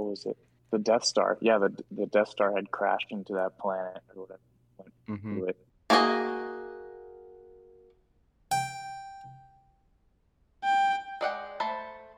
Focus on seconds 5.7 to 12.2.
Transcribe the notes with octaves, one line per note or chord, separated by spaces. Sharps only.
A#3 D4 F#4 G#4 D#5
G5
G5
G#3 D5 F#5 G5
A3 C5 A5 B5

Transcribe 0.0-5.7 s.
was it? The Death Star. Yeah, the the Death Star had crashed into that planet or whatever. hmm it.